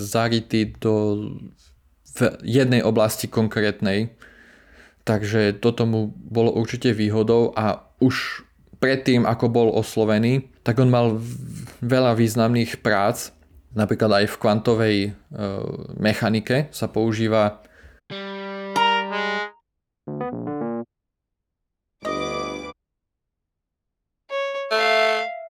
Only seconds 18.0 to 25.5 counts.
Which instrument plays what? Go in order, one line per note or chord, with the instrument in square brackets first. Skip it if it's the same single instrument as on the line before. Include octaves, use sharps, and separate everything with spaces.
[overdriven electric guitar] G3
[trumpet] A#4 [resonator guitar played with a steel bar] A#5
[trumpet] G#3
[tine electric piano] D2
B3
A#1
D3
A#2
[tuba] G1 [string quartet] D2 B4 [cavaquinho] D#5 [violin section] D6
[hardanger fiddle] C#5
[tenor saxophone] A3 [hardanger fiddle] E5 F5